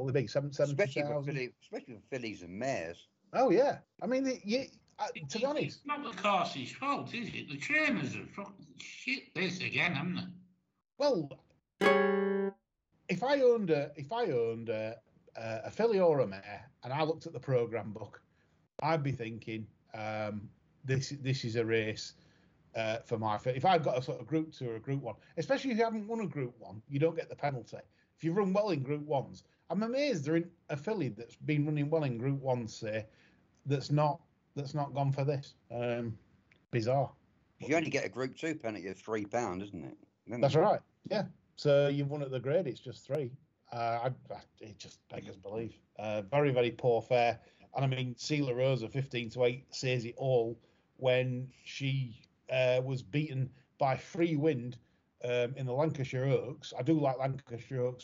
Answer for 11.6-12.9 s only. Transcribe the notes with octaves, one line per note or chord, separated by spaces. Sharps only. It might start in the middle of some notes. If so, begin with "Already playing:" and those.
G3 G#4 C#5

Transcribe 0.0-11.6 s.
will they be? Seven seventy Especially for, thousand. especially for fillies and mares. Oh yeah. I mean, the, you, uh, to be honest, It's not the course's fault, is it? The trainers are fucking shit this again, haven't they? Well,